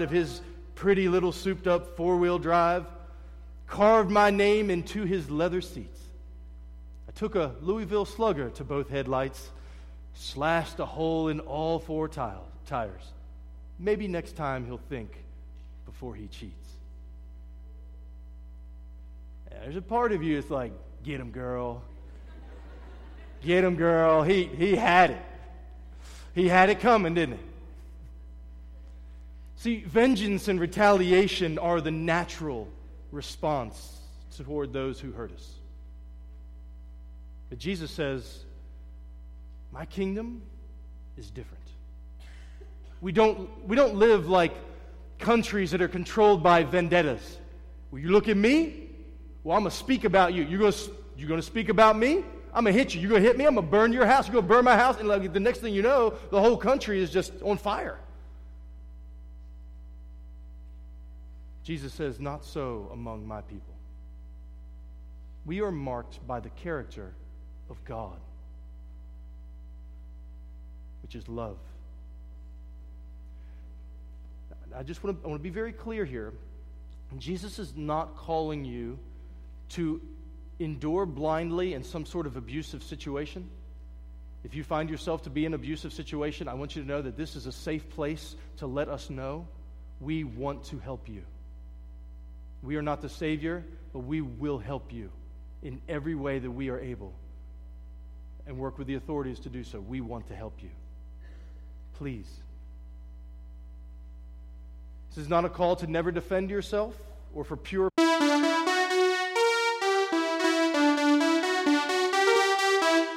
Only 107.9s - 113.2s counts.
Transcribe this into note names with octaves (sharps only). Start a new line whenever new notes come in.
E4
D4
E4
F#4
F#4
A#4
G4
E4
F#4
E4
D4
D4
E4
F#4
D4
F#4
G4
A#4
G4
G4
E4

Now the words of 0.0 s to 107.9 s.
of his pretty little souped up four wheel drive, carved my name into his leather seats. I took a Louisville slugger to both headlights, slashed a hole in all four tires. Maybe next time he'll think before he cheats. There's a part of you that's like, get him, girl. Get him, girl. He, he had it. He had it coming, didn't he? See, vengeance and retaliation are the natural response toward those who hurt us. But Jesus says, My kingdom is different. We don't, we don't live like countries that are controlled by vendettas. Will you look at me? Well, I'm going to speak about you. You're going to, you're going to speak about me? I'm going to hit you. You're going to hit me? I'm going to burn your house. You're going to burn my house. And like, the next thing you know, the whole country is just on fire. Jesus says, Not so among my people. We are marked by the character of God, which is love. I just want to, I want to be very clear here. Jesus is not calling you to endure blindly in some sort of abusive situation, if you find yourself to be in an abusive situation, I want you to know that this is a safe place to let us know we want to help you. We are not the Savior, but we will help you in every way that we are able and work with the authorities to do so. We want to help you. Please. This is not a call to never defend yourself or for pure